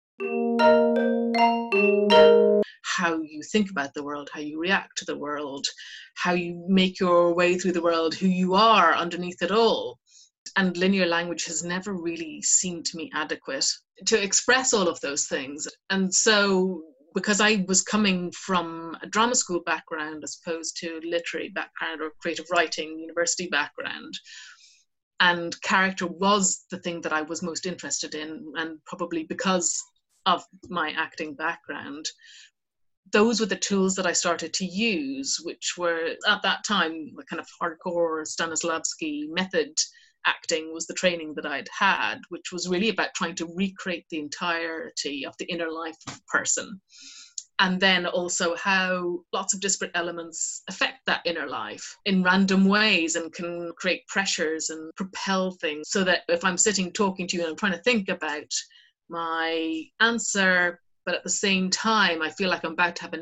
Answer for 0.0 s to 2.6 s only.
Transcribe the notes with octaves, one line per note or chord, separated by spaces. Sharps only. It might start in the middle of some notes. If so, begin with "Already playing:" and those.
A#3 G4
A#4 D#5 A#5 F6
C5
F5 A#5
G#3 G4
G#3 A#4 D#5 A#5